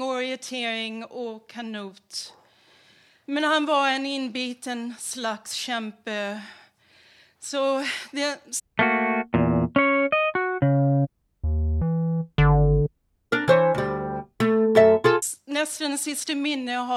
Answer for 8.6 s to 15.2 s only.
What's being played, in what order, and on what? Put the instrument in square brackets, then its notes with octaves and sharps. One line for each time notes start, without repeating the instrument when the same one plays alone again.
[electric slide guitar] A3 A#3 F#4
E2 A#2
C#4 C#5
D#5
F#4
C#3
[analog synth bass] D#2
E3
[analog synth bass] G#1 [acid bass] D3
[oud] D4 A#4
E3 C5 C#5
D2 G3
A3
F#2 A4 E5
F4 G#4 A4